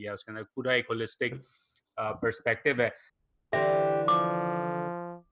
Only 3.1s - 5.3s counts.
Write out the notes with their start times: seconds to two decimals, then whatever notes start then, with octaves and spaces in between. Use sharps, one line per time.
3.53 D3 E3 C4 G4 E5
4.08 F3 D6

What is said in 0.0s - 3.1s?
है उसके अंदर पूरा एक होलिस्टिक पर्सपेक्टिव uh, है।